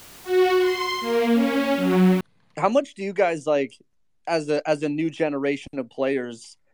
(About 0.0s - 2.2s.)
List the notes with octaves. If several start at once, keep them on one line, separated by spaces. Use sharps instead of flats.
F#4
C6
A#3
C#4
F#3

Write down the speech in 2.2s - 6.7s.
How much do you guys like as a as a new generation of players